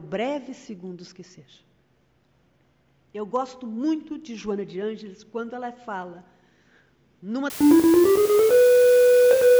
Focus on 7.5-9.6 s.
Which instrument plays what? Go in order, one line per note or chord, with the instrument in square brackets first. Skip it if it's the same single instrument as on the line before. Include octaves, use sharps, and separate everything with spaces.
[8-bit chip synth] D4
E4
E4
F4
G4
G#4
G#4
A4
B4
C5
B4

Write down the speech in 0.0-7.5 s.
breves segundos que seja. Eu gosto muito de Joana de Ângeles quando ela fala, numa